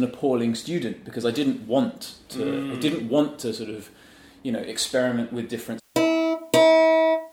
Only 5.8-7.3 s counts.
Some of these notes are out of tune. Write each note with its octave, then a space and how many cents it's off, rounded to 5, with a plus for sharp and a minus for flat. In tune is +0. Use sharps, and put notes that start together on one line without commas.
E4 -25
E4 -40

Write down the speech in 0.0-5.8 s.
appalling student because I didn't want to I Mm. didn't want to sort of you know experiment with different